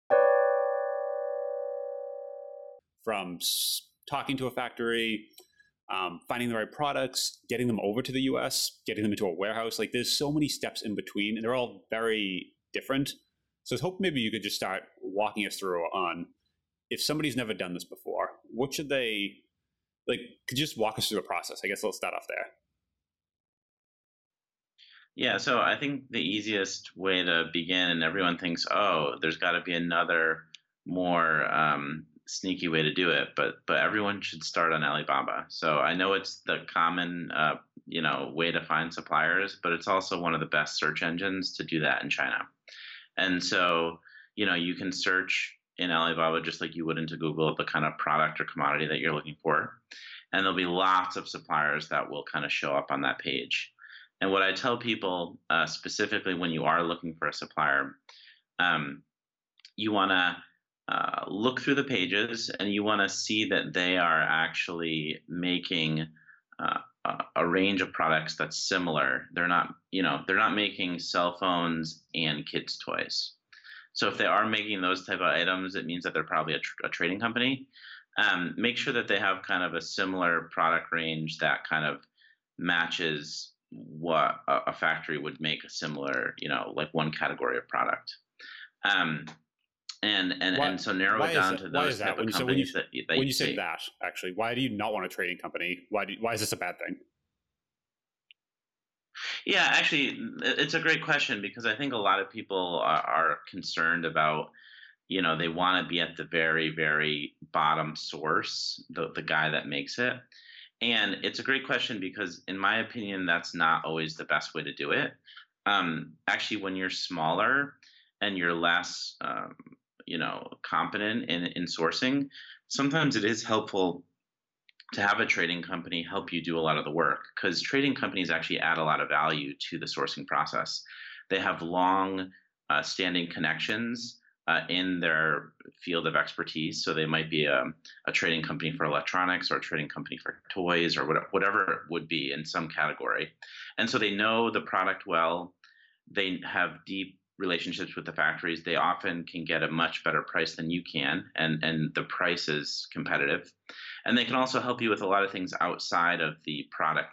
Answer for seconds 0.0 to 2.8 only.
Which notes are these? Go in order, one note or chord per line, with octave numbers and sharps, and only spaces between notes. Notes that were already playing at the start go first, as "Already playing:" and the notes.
B4 C#5 D5 G5